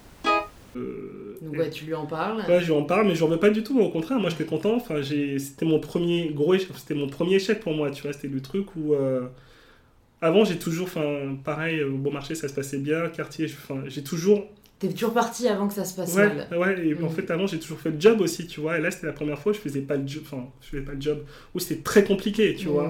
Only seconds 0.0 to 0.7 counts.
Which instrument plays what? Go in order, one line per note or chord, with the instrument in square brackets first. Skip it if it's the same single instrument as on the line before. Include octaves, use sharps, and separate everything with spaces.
[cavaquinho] E4 G#4 D#5